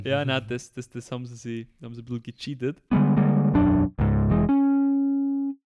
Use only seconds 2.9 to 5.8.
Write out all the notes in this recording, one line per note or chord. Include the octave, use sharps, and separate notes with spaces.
D3 G3 G#3 B3
D3 G3 G#3 A#3
E1 B1 F#2 D4
C#2 G#2
F1 E3 G#3
C#4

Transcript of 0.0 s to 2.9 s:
Ja, nein, das, das, das haben sie sich haben sie ein bisschen gecheatet.